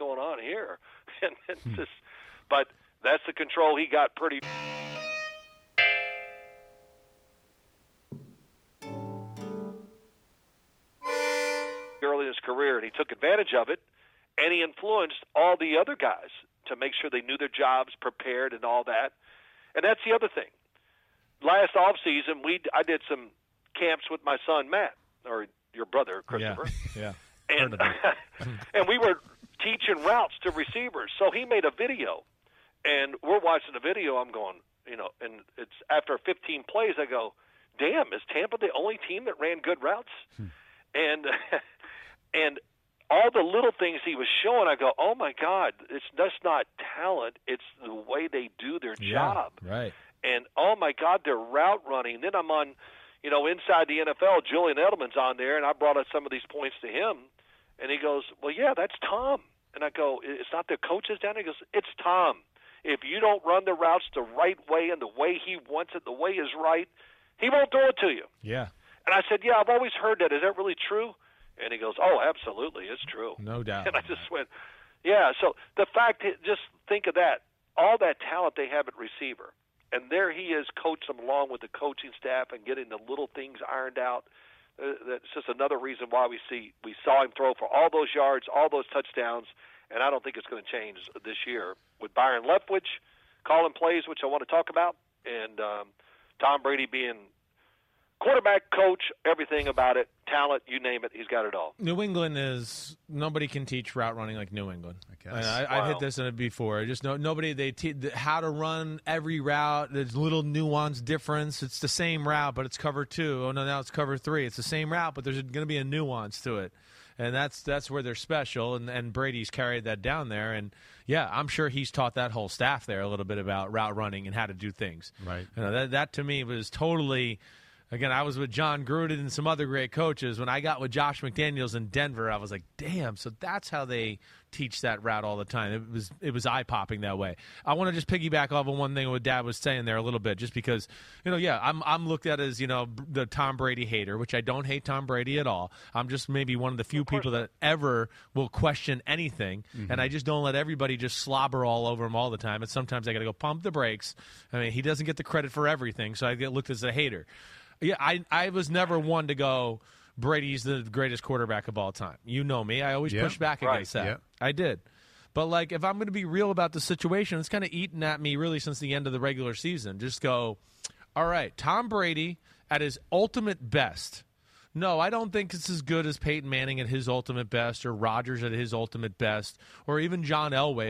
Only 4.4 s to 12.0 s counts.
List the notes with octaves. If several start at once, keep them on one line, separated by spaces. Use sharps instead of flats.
D2
D#5
G#4 C5 D5 E5 F5
A2 D3 G3 C#4 A4
D3 G3 A3 B3 G#4
D4 A#4 B4 C6 D7